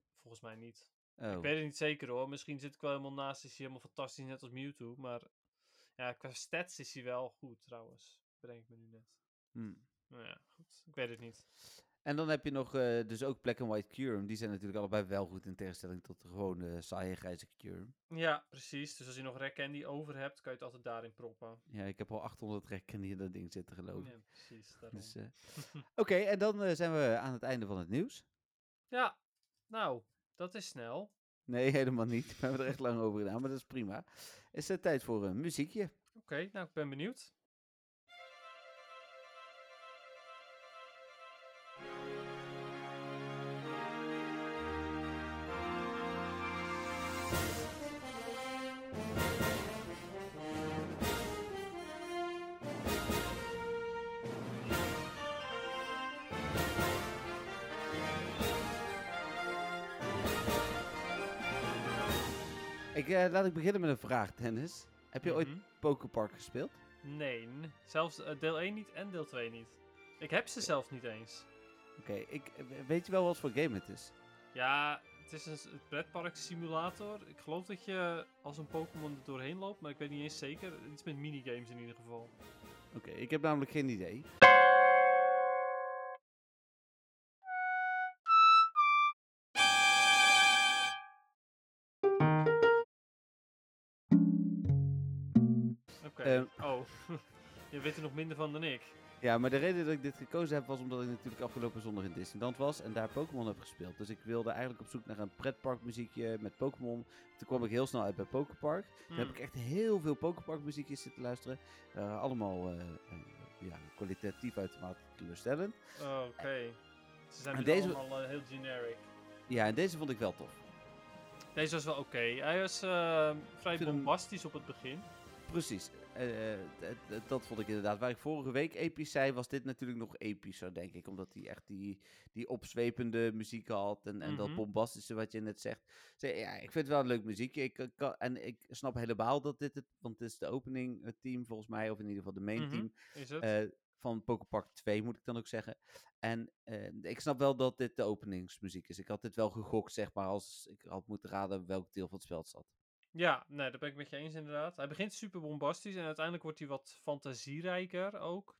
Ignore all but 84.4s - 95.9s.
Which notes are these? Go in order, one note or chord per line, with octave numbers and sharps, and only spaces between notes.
C5 C#5 F#5 C6
F#5
E6
D6
G5 G#5 D6 G6
G4
D#3
A#4
A#4
F3 G#3 C#4 D4
F#2 C#3
B2 A3 A#3